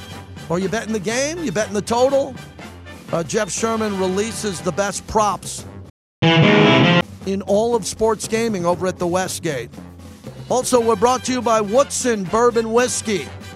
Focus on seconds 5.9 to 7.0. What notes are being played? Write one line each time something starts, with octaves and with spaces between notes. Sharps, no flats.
E3
D#2 G#3
C3 E4
F3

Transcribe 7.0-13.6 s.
in all of sports gaming over at the Westgate. Also, we're brought to you by Woodson Bourbon Whiskey,